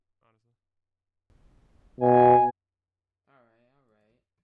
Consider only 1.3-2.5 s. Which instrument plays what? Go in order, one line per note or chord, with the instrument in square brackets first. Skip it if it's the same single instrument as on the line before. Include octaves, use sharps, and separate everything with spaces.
[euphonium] B2 [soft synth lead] G#5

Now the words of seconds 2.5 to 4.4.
All right, all right.